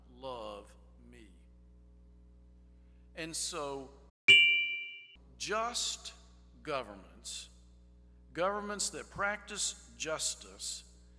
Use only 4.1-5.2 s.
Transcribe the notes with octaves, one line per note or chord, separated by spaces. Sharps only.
D7 F7 F#7